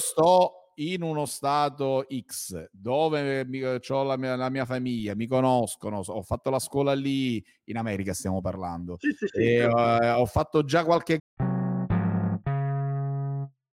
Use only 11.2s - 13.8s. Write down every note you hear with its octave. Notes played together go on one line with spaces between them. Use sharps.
C3 F#3
G#2 F3 F#3
C#3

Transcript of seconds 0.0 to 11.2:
sto in uno stato X dove ho la mia, la mia, famiglia, mi conoscono, ho fatto la scuola lì, in America stiamo parlando, sì, sì, sì, e, uh, ho fatto già qualche